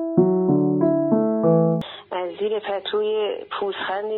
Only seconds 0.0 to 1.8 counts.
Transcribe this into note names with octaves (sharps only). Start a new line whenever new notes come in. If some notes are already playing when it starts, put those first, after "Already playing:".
Already playing: E4
F#3
D3
E4
A3
E3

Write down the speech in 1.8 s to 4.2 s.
از زیر پتوی پوزخندی